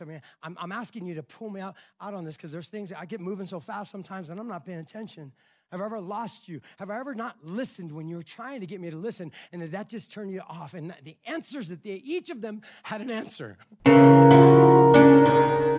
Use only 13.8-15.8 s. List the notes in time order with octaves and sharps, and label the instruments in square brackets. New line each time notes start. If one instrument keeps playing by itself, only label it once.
[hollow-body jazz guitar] C#3 [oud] E3 [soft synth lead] A#4
[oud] F3 E4 F#4
C#4 D4
D#3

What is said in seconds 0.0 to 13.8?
I mean, I'm, I'm asking you to pull me out, out on this because there's things I get moving so fast sometimes and I'm not paying attention. Have I ever lost you? Have I ever not listened when you were trying to get me to listen and did that just turn you off? And the answers that they, each of them had an answer.